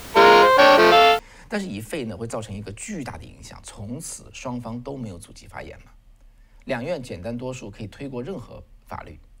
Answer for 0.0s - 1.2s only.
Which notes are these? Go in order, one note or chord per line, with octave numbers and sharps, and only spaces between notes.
G#3 F4 A#4
C5
D4 C#5 G5
F3 A3
A4 F5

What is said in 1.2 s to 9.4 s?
但是一废呢会造成一个巨大的影响，从此双方都没有阻击发言了。两院简单多数可以推过任何法律，